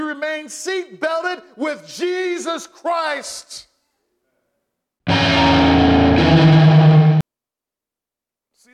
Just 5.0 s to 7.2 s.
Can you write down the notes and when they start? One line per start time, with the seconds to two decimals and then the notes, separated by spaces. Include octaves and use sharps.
5.08 E2 C#4 A#5
6.18 D#3 E3 E4